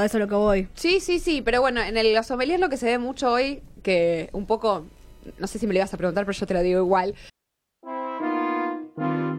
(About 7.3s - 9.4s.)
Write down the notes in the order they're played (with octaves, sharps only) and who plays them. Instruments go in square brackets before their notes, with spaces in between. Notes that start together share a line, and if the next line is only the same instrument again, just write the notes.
[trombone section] C4 E4
[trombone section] A#3 B3 F4 [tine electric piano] D#4
[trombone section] G2 F4 [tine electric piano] D#3 C4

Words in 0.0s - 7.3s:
a eso es lo que voy. Sí, sí, sí, pero bueno, en el, los sommeliers lo que se ve mucho hoy, que un poco, no sé si me lo ibas a preguntar, pero yo te lo digo igual,